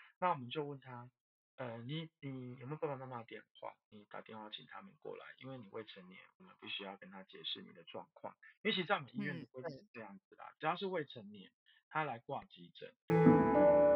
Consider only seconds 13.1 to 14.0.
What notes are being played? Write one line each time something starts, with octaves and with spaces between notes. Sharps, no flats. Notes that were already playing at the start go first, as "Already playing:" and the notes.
Already playing: E3 A4
E3
D4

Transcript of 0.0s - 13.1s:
那我们就问他，呃，你你有没有爸爸妈妈的电话？你打电话请他们过来，因为你未成年，我们必须要跟他解释你的状况。因为其实在我们医院的嗯，规定是，这样子啦，只要是未成年，他来挂急诊，